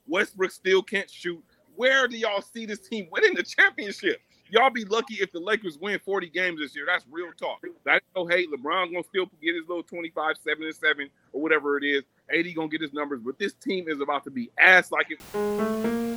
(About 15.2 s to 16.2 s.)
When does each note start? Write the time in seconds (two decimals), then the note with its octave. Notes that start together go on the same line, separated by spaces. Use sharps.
15.34 G#3
15.58 A3
15.84 A#3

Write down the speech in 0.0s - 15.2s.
Westbrook still can't shoot. Where do y'all see this team winning the championship? Y'all be lucky if the Lakers win 40 games this year. That's real talk. That's no hate. LeBron gonna still get his little 25, 7 and 7 or whatever it is. AD gonna get his numbers, but this team is about to be ass like it